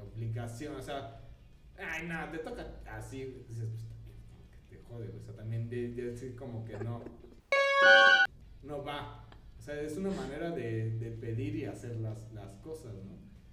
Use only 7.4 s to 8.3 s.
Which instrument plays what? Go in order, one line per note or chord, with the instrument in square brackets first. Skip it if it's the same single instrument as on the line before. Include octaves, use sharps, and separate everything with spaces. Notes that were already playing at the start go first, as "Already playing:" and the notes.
[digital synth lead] C#5
[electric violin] G5 F#6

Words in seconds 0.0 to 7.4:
obligación, o sea, ay, no, te toca así, dices, pues te jode, güey, o sea, también de, de decir como que no,